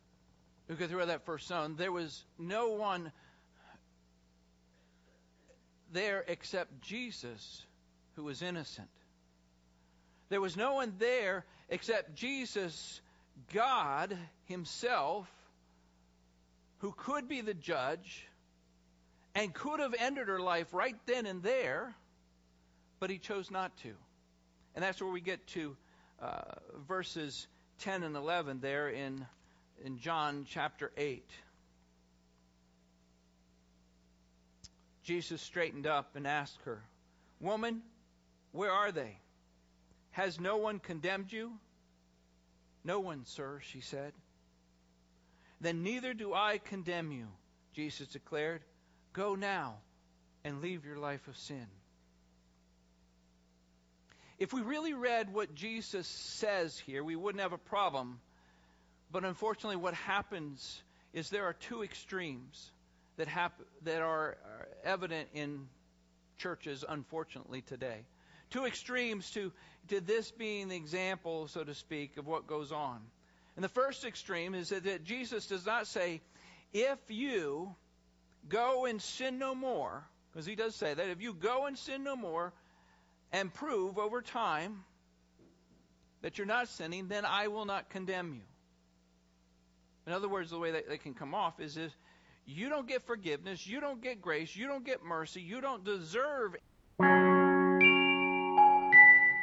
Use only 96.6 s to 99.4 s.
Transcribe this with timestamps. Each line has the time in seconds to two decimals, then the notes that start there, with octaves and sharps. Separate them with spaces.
97.00 F#3 C#4
97.81 D7 F7
98.57 G#5
98.92 B6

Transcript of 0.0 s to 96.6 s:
who could throw that first stone. There was no one there except Jesus who was innocent. There was no one there except Jesus, God Himself, who could be the judge and could have ended her life right then and there, but He chose not to. And that's where we get to uh, verses 10 and 11 there in, in John chapter 8. Jesus straightened up and asked her, Woman, where are they? Has no one condemned you? No one, sir, she said. Then neither do I condemn you, Jesus declared. Go now and leave your life of sin. If we really read what Jesus says here, we wouldn't have a problem. But unfortunately, what happens is there are two extremes that, hap- that are, are evident in churches, unfortunately, today two extremes to, to this being the example, so to speak, of what goes on. And the first extreme is that, that Jesus does not say, if you go and sin no more, because he does say that, if you go and sin no more and prove over time that you're not sinning, then I will not condemn you. In other words, the way that they can come off is if you don't get forgiveness, you don't get grace, you don't get mercy, you don't deserve